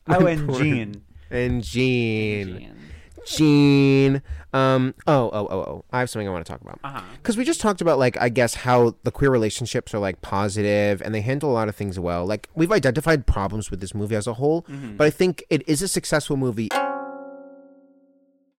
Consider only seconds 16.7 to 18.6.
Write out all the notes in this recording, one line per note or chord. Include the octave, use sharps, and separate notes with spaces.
F#3 C4 C#4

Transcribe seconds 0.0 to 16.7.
Oh, and Porn. Jean. And Gene. Jean. Gene. Um. Oh. Oh. Oh. Oh. I have something I want to talk about. Uh-huh. Because we just talked about like I guess how the queer relationships are like positive and they handle a lot of things well. Like we've identified problems with this movie as a whole, but I think it is a successful movie.